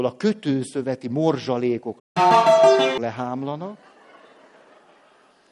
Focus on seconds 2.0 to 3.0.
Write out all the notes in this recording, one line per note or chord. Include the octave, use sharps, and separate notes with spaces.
F3
A3
E5
G4
C4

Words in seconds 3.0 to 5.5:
lehámlanak,